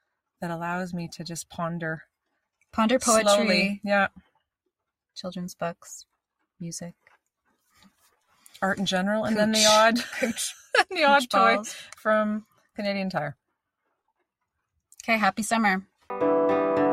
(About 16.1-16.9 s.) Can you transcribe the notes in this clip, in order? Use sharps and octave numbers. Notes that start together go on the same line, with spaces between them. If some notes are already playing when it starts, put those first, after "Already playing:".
Already playing: G3 B3
D3 E3
G3 B3
D3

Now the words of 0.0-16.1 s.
that allows me to just ponder Ponder poetry, slowly. Yeah, children's books, music, art in general, and then the Cooch. odd, the odd Cooch toy balls. from Canadian Tire. Okay, happy summer.